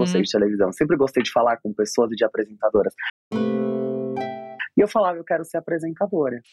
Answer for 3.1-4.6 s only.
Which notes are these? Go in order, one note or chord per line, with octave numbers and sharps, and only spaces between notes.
C3 A3 A#3 B4
E5 G5